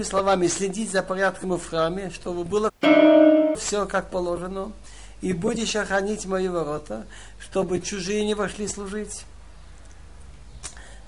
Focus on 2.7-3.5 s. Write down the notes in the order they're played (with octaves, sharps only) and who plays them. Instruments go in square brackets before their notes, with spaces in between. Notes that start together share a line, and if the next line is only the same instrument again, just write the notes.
[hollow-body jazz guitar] D4 D#4 E5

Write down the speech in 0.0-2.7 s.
словами, следить за порядком в храме, чтобы было